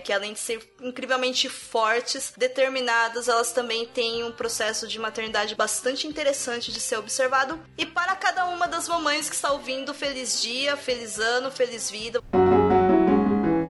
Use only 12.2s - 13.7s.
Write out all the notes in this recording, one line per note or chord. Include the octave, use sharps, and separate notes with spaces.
F#2 F#4
F#4
F#2 G#4
F#3 F#4
F#3 E4
G#2 C#4
G#2
E3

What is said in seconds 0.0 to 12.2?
Que além de ser incrivelmente fortes, determinadas, elas também têm um processo de maternidade bastante interessante de ser observado. E para cada uma das mamães que está ouvindo, feliz dia, feliz ano, feliz vida.